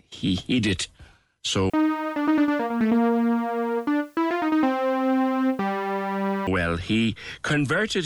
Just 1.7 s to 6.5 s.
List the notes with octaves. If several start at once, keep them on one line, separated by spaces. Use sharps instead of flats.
D#4
D4
D#4
D4
D4
A#3
A#3
A3
A#3
D4
E4
F4
D#4
D#4
C4
G3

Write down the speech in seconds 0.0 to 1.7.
he hid it so